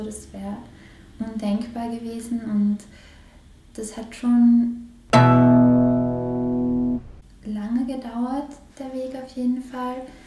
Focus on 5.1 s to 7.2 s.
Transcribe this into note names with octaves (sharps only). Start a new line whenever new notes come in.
E2 B2 E5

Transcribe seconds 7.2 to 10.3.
lange gedauert, der Weg auf jeden Fall.